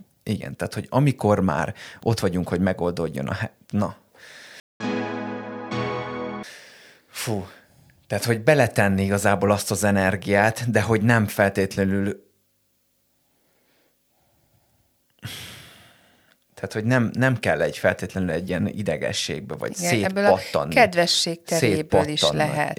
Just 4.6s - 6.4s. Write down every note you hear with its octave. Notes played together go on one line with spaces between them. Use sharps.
A2 G#3 B3 G#5
E2 B2 G#3 B3 C#6